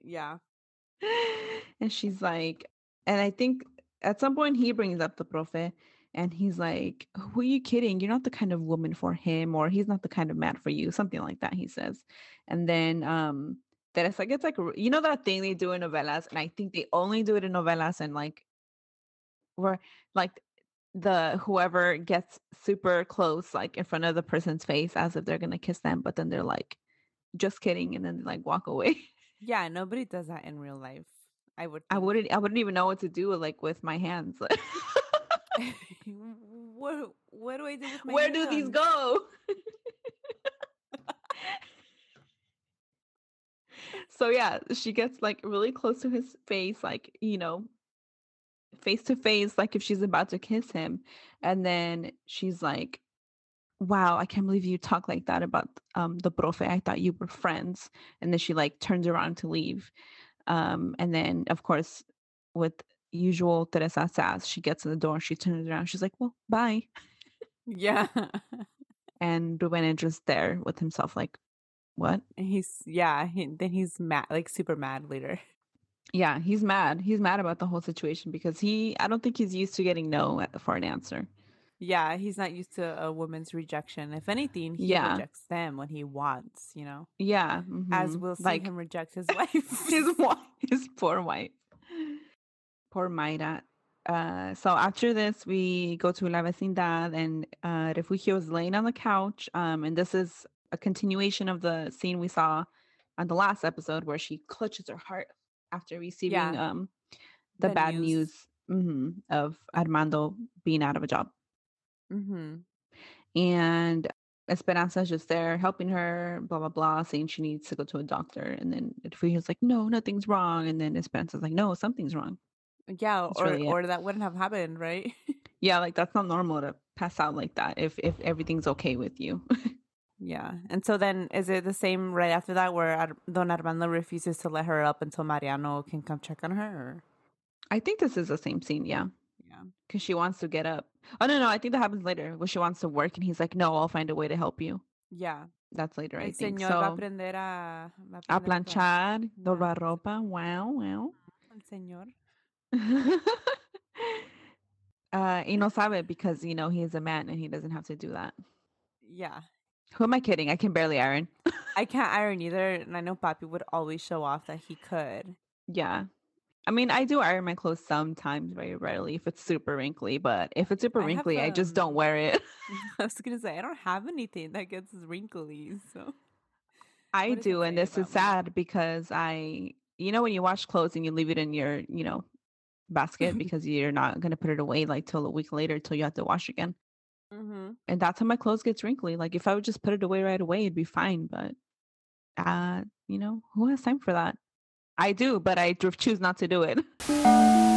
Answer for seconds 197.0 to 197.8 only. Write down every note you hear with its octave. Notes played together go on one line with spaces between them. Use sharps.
D4
A3 F#5
A3
E4